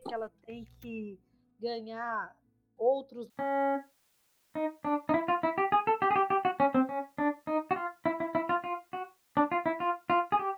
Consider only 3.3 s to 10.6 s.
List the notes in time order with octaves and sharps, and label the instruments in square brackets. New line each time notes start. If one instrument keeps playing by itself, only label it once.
[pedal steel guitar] C#4
D#4
D4
D#4
E4
F4
E4
G4
G#4
A4
G4
G#4
G4
G4
F#4
C#4
C4
C#4
D4
D#4
F#4
F4
E4
E4
E4
F4
F4
F#4
D4
F4
E4
F4
F4
G#4
G4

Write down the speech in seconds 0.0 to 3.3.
que ela tem que ganhar outros